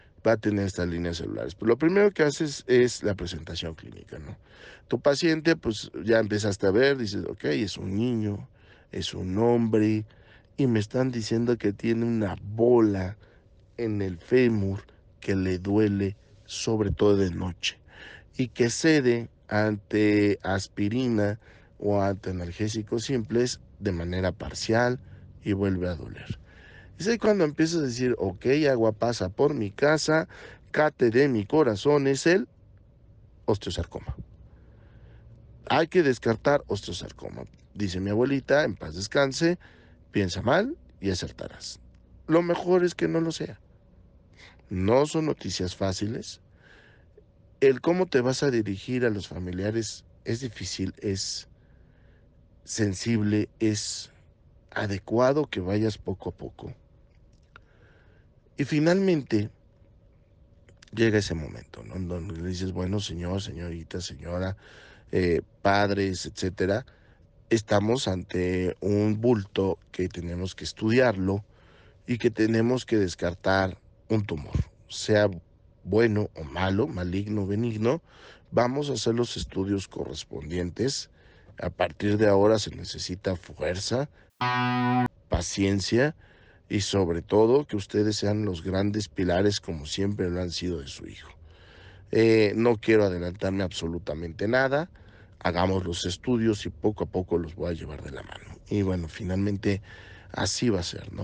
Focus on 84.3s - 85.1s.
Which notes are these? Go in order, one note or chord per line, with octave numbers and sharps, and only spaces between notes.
B2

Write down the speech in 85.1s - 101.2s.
paciencia y sobre todo que ustedes sean los grandes pilares como siempre lo han sido de su hijo. Eh, no quiero adelantarme absolutamente nada. hagamos los estudios y poco a poco los voy a llevar de la mano. Y bueno, finalmente así va a ser, ¿no?